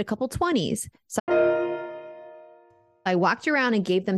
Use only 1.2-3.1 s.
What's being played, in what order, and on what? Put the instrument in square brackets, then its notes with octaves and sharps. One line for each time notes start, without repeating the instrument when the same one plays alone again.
[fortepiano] F4 A#4 D#5